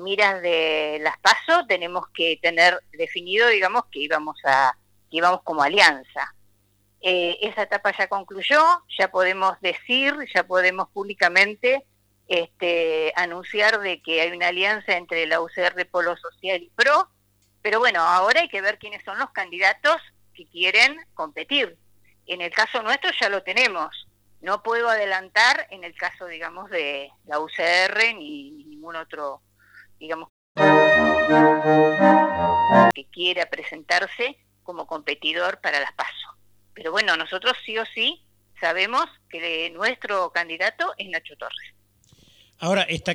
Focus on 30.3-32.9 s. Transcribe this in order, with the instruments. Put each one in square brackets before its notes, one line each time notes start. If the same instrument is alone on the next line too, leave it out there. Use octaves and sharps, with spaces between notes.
[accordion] D#3 G3 D#4 [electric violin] D#5
[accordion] D#2
D#3 A#3 D#4
[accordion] D#3 [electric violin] D#5
[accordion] G3 C4 D#4
[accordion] F2 [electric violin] A#5
[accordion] C3 G3 A#3 F4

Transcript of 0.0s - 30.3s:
miras de las pasos tenemos que tener definido, digamos, que íbamos a que íbamos como alianza. Eh, esa etapa ya concluyó, ya podemos decir, ya podemos públicamente este, anunciar de que hay una alianza entre la UCR Polo Social y PRO, pero bueno, ahora hay que ver quiénes son los candidatos que quieren competir. En el caso nuestro ya lo tenemos. No puedo adelantar en el caso, digamos, de la UCR ni ningún otro digamos,